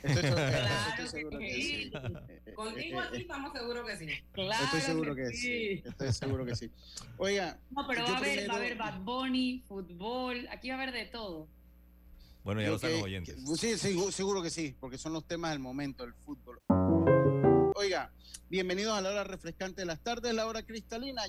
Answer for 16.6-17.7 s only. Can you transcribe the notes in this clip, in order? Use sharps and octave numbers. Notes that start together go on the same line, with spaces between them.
F#2
E3
C#3 C5
C#3
E2 G4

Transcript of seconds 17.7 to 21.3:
Oiga, bienvenidos a la hora refrescante de las tardes, la hora cristalina.